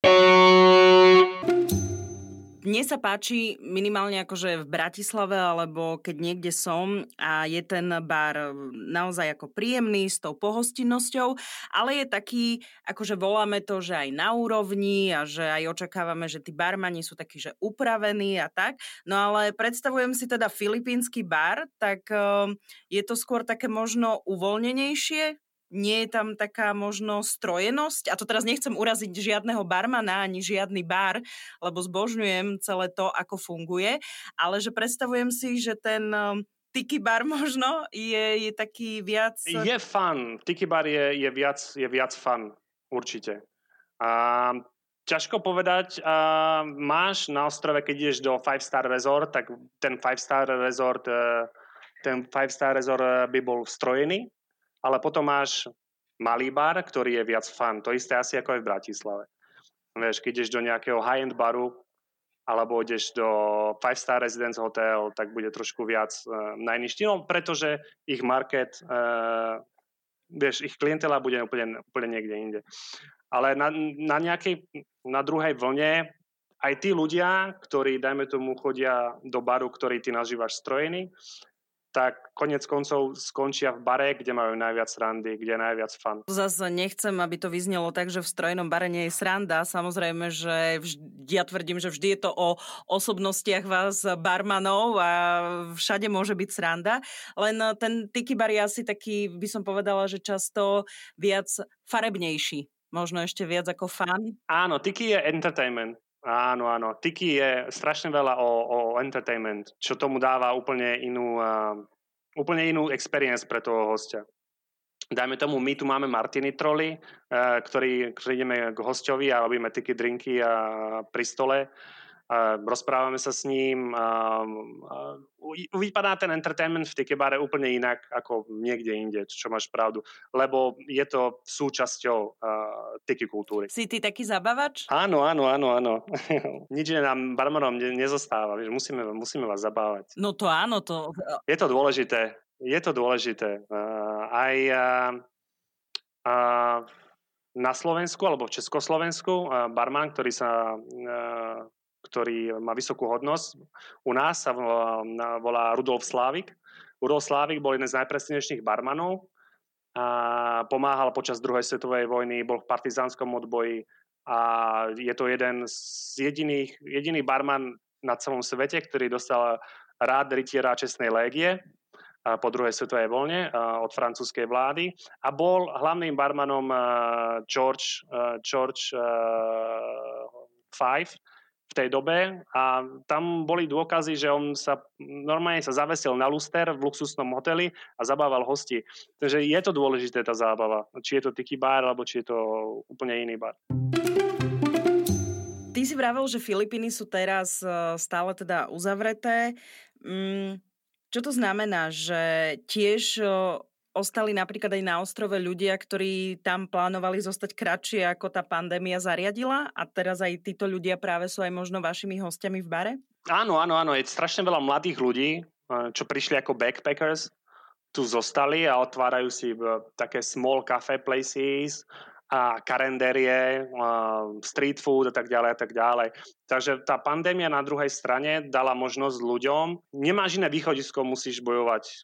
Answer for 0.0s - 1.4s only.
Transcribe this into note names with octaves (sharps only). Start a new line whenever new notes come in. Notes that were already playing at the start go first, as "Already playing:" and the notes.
F#4 C#5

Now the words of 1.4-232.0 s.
Mne sa páči minimálne akože v Bratislave, alebo keď niekde som a je ten bar naozaj ako príjemný s tou pohostinnosťou, ale je taký, akože voláme to, že aj na úrovni a že aj očakávame, že tí barmani sú takí, že upravení a tak. No ale predstavujem si teda filipínsky bar, tak ehm, je to skôr také možno uvoľnenejšie, nie je tam taká možno strojenosť, a to teraz nechcem uraziť žiadneho barmana ani žiadny bar, lebo zbožňujem celé to, ako funguje, ale že predstavujem si, že ten um, Tiki bar možno je, je taký viac... Je fun. Tiki bar je, je, viac, je viac fun, určite. A ťažko povedať, a máš na ostrove, keď ideš do 5-star resort, tak ten 5-star resort, e, ten 5-star resort e, by bol strojený, ale potom máš malý bar, ktorý je viac fan. To isté asi ako aj v Bratislave. Vieš, keď ideš do nejakého high-end baru, alebo ideš do 5-star residence hotel, tak bude trošku viac uh, na iný štýl, pretože ich market, uh, vieš, ich klientela bude úplne, úplne niekde inde. Ale na, na nejakej, na druhej vlne aj tí ľudia, ktorí, dajme tomu, chodia do baru, ktorý ty nazývaš strojený, tak konec koncov skončia v bare, kde majú najviac randy, kde je najviac fan. Zase nechcem, aby to vyznelo tak, že v strojnom bare nie je sranda. Samozrejme, že vždy, ja tvrdím, že vždy je to o osobnostiach vás barmanov a všade môže byť sranda. Len ten tiki bar je asi taký, by som povedala, že často viac farebnejší. Možno ešte viac ako fan. Áno, tiki je entertainment. Áno, áno. Tiki je strašne veľa o, o entertainment, čo tomu dáva úplne inú, uh, úplne inú experience pre toho hostia. Dajme tomu, my tu máme Martini Trolly, uh, ktorý, ideme k hostovi a robíme tiki drinky a pri stole rozprávame sa s ním. Vypadá ten entertainment v Tikebare úplne inak ako niekde inde, čo máš pravdu. Lebo je to súčasťou Tiki kultúry. Si ty taký zabavač? Áno, áno, áno, áno. Nič nám barmanom ne, nezostáva. Vieš, musíme, musíme vás zabávať. No to áno, to... Je to dôležité. Je to dôležité. Aj na Slovensku alebo v Československu barman, ktorý sa ktorý má vysokú hodnosť. U nás sa volá Rudolf Slávik. Rudolf Slávik bol jeden z najpresnejších barmanov a pomáhal počas druhej svetovej vojny, bol v partizánskom odboji a je to jeden z jediných, jediný barman na celom svete, ktorý dostal rád rytiera čestnej légie po druhej svetovej voľne od francúzskej vlády a bol hlavným barmanom George, George Five v tej dobe a tam boli dôkazy, že on sa normálne sa zavesil na luster v luxusnom hoteli a zabával hosti. Takže je to dôležité tá zábava. Či je to tiki bar, alebo či je to úplne iný bar. Ty si vravel, že Filipíny sú teraz e, stále teda uzavreté. Mm, čo to znamená, že tiež e, ostali napríklad aj na ostrove ľudia, ktorí tam plánovali zostať kratšie, ako tá pandémia zariadila a teraz aj títo ľudia práve sú aj možno vašimi hostiami v bare? Áno, áno, áno. Je strašne veľa mladých ľudí, čo prišli ako backpackers, tu zostali a otvárajú si také small cafe places a karendérie, street food a tak ďalej a tak ďalej. Takže tá pandémia na druhej strane dala možnosť ľuďom, nemáš iné východisko, musíš bojovať.